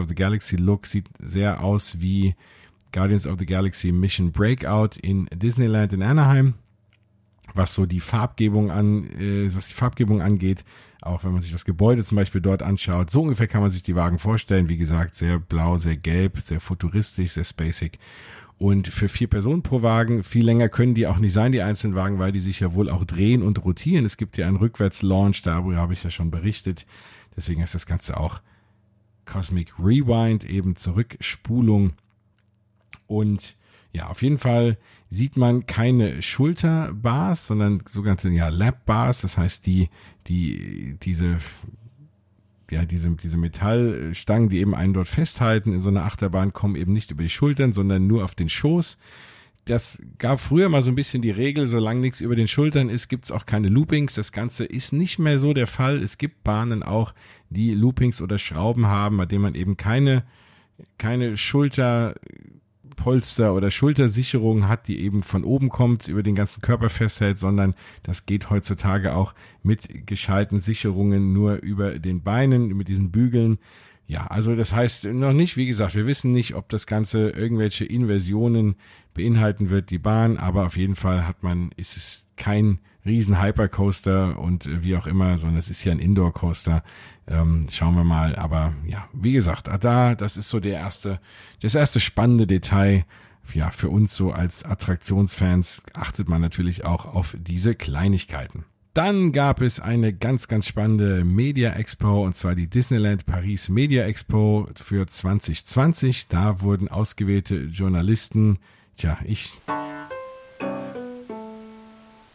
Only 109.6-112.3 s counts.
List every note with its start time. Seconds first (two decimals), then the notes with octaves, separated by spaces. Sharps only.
109.68 D3 D#5 A5 B5 C#6
110.10 C5
110.60 G1 C3 D4 C#5 D#7
110.95 B3
111.29 A3